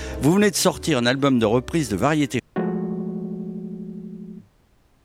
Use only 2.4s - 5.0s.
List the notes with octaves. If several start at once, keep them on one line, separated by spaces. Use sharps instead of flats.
F3 G#3 A3 F#4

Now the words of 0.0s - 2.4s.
Vous venez de sortir un album de reprise de variétés